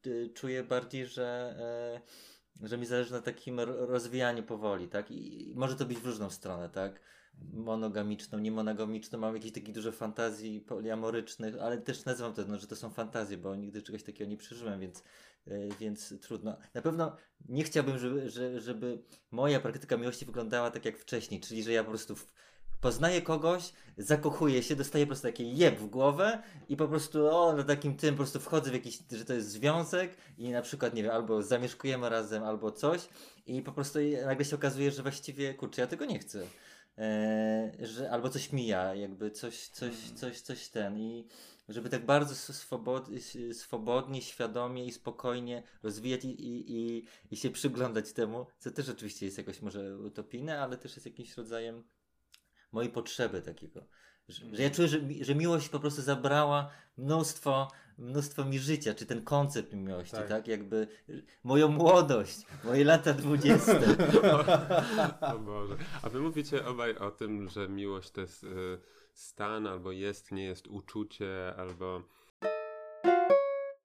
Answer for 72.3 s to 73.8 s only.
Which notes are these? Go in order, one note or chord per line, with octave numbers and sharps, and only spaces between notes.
A4 D#5
F4 F#4 F5
C#5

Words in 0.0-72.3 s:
czuję bardziej, że, że mi zależy na takim ro- rozwijaniu powoli, tak? I może to być w różną stronę, tak? Monogamiczną, niemonogamiczną, mam jakieś takie duże fantazji poliamorycznych, ale też nazywam to, no, że to są fantazje, bo nigdy czegoś takiego nie przeżyłem, więc, e, więc trudno. Na pewno nie chciałbym, żeby, że- żeby moja praktyka miłości wyglądała tak jak wcześniej, czyli że ja po prostu poznaję kogoś, zakochuję się, dostaję po prostu taki jeb w głowę i po prostu o, na takim tym po prostu wchodzę w jakiś, że to jest związek i na przykład, nie wiem, albo zamieszkujemy razem, albo coś i po prostu nagle się okazuje, że właściwie, kurczę, ja tego nie chcę. Eee, że albo coś mija, jakby coś, coś, coś, coś ten. I żeby tak bardzo swobod, swobodnie, świadomie i spokojnie rozwijać i, i, i, i się przyglądać temu, co też oczywiście jest jakoś może utopijne, ale też jest jakimś rodzajem mojej potrzeby takiego. Że, że ja czuję, że, że miłość po prostu zabrała mnóstwo, mnóstwo mi życia, czy ten koncept miłości, tak? Tak. Jakby moją młodość, moje lata dwudzieste. O Boże. A wy mówicie obaj o tym, że miłość to jest y, stan, albo jest, nie jest uczucie, albo